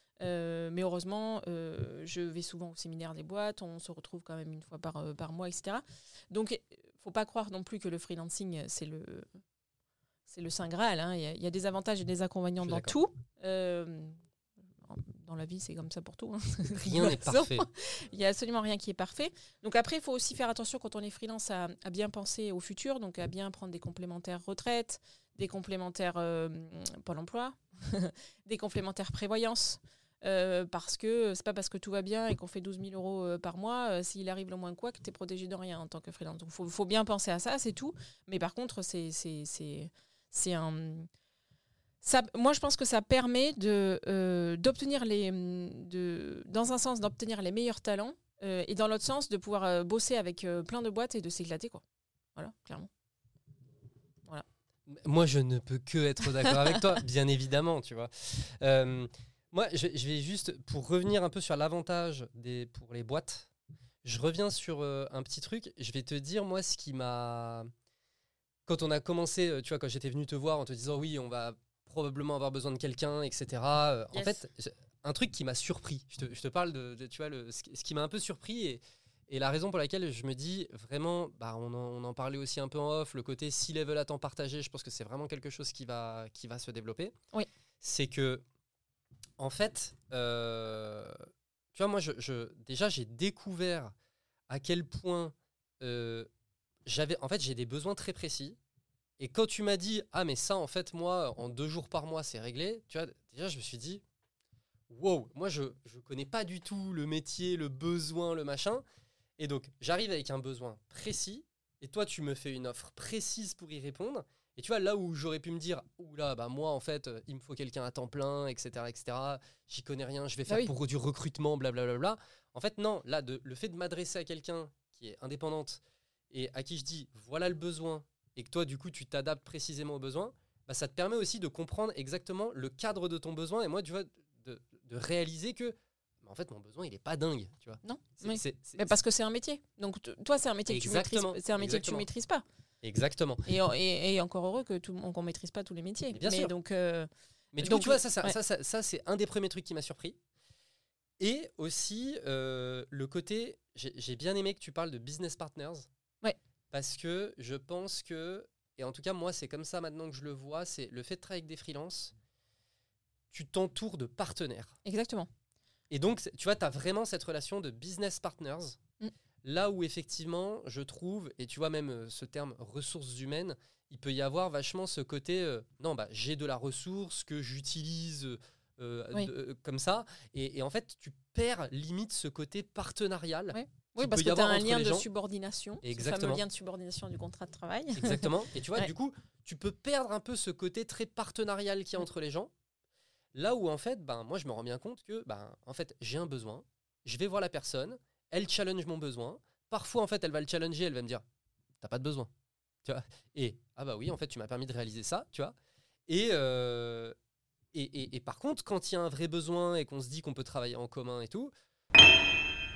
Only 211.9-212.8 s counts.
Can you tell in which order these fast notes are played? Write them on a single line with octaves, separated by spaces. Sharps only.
D#7 G7 E7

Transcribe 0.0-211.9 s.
Mais heureusement, je vais souvent au séminaire des boîtes, on se retrouve quand même une fois par, par mois, etc. Donc, il faut pas croire non plus que le freelancing, c'est le, c'est le Saint Graal. hein. Il y, a- il y a des avantages et des inconvénients dans tout. Dans la vie, c'est comme ça pour tout. hein. Rien n'est De parfait. Il n'y a absolument rien qui est parfait. Donc après, il faut aussi faire attention quand on est freelance à, à bien penser au futur, donc à bien prendre des complémentaires retraite, des complémentaires euh, Pôle emploi, des complémentaires prévoyance. euh, parce que c'est pas parce que tout va bien et qu'on fait 12 000 euros euh, par mois, euh, s'il arrive le moins quoi, que tu es protégé de rien en tant que freelance. Donc il faut, faut bien penser à ça, c'est tout. Mais par contre, c'est un. Moi, je pense que ça permet de euh, d'obtenir les, de, dans un sens, d'obtenir les meilleurs talents euh, et dans l'autre sens, de pouvoir euh, bosser avec plein de boîtes et de s'éclater, quoi. Voilà, clairement. Moi, je ne peux que être d'accord avec toi, bien évidemment, tu vois. Moi, je, je vais juste, pour revenir un peu sur l'avantage des, pour les boîtes, je reviens sur un petit truc. Je vais te dire, moi, ce qui m'a. Quand on a commencé, tu vois, quand j'étais venu te voir en te disant, oui, on va probablement avoir besoin de quelqu'un, etc. euh, En fait, un truc qui m'a surpris. Je te, je te parle de, de, tu vois, le, ce qui, ce qui m'a un peu surpris et. Et la raison pour laquelle je me dis vraiment, bah on, en, on en parlait aussi un peu en off, le côté si level à temps partagé, je pense que c'est vraiment quelque chose qui va, qui va se développer. Oui. C'est que, en fait, euh, tu vois, moi, je, je- déjà, j'ai découvert à quel point euh, j'avais, en fait, j'ai des besoins très précis. Et quand tu m'as dit, ah, mais ça, en fait, moi, en deux jours par mois, c'est réglé, tu vois, déjà, je me suis dit, wow, moi, je ne connais pas du tout le métier, le besoin, le machin. Et donc, j'arrive avec un besoin précis, et toi, tu me fais une offre précise pour y répondre. Et tu vois, là où j'aurais pu me dire, oula, bah moi, en fait, euh, il me faut quelqu'un à temps plein, etc., etc., j'y connais rien, je vais faire oui. pour du recrutement, blablabla. En fait, non, là, de, le fait de m'adresser à quelqu'un qui est indépendante et à qui je dis, voilà le besoin, et que toi, du coup, tu t'adaptes précisément au besoin, bah, ça te permet aussi de comprendre exactement le cadre de ton besoin. Et moi, tu vois, de, de réaliser que, bah, en fait, mon besoin, il est pas dingue, tu vois. Non, Mais parce que c'est un métier. Donc toi, c'est un métier que tu maîtrises. C'est un métier que tu exactement. maîtrises pas. Exactement. Et, et, et encore heureux que tout qu'on maîtrise pas tous les métiers. Mais bien sûr. donc euh, Mais du Donc, coup, tu vois, ça, ça, ouais. ça, ça- ça, c'est un des premiers trucs qui m'a surpris. Et aussi, euh, le côté, j'ai j'ai bien aimé que tu parles de business partners. Parce que je pense que, et en tout cas, moi, c'est comme ça maintenant que je le vois, c'est le fait de travailler avec des freelances, tu t'entoures de partenaires. exactement. Et donc, tu vois, tu as vraiment cette relation de business partners. Mm. Là où effectivement, je trouve, et tu vois même euh, ce terme ressources humaines, il peut y avoir vachement ce côté, euh, non, bah, j'ai de la ressource que j'utilise euh, Oui. comme ça. Et, et en fait, tu perds limite ce côté partenarial. Ouais. Oui, parce que tu as un lien de gens. subordination. Exactement. fameux lien de subordination du contrat de travail. Exactement. Et tu vois, Ouais. du coup, tu peux perdre un peu ce côté très partenarial qu'il y a Mm. entre les gens. Là où, en fait, ben, moi, je me rends bien compte que, ben, en fait, j'ai un besoin, je vais voir la personne, elle challenge mon besoin. Parfois, en fait, elle va le challenger, elle va me dire, t'as pas de besoin. Tu vois? Et, ah bah oui, en fait, tu m'as permis de réaliser ça, tu vois et, euh, et, et, et par contre, quand il y a un vrai besoin et qu'on se dit qu'on peut travailler en commun et tout,